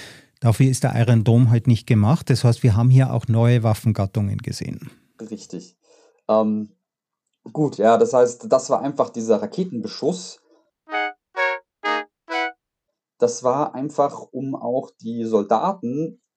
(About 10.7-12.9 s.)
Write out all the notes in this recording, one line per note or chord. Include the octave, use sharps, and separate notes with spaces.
D#4 G#4 D#5 F#5
F#4 A#4 C#5
A#3 D#4 G#4
E4 B4 F#5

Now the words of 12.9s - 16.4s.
das war einfach, um auch die Soldaten